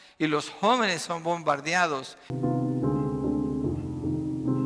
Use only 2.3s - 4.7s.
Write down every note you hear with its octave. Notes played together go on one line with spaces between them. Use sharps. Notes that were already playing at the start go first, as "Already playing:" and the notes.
Already playing: C3 D#3 B3 F4
C3 D#3 B3 F4
D2 D3 G#3 C4
D2 D3 G#3 C4
F1 F2 D#3
F1 F2 D#3
C3 D#3 G#3 C4